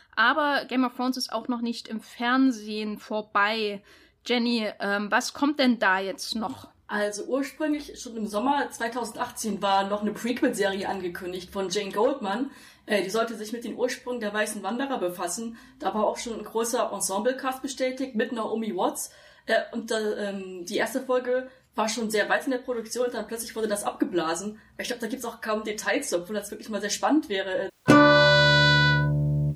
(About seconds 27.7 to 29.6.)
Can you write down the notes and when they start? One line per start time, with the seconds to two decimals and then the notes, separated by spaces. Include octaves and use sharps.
27.88 D2 D4 B4 D5